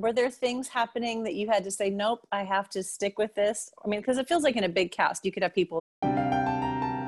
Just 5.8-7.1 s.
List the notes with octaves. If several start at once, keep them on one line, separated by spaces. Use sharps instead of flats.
C3 G3 D4 G5
F5
G5
A5
A#5
A5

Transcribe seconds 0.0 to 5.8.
Were there things happening that you had to say nope i have to stick with this i mean because it feels like in a big cast you could have people